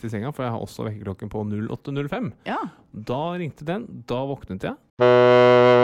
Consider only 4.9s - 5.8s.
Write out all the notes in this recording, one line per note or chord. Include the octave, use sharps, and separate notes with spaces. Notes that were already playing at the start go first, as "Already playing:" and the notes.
B2